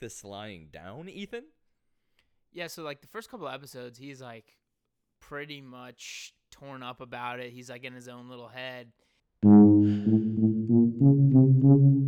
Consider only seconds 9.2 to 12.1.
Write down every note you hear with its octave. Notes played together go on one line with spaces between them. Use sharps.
G#2
A2
A2
A#2
C#3
C3
C#3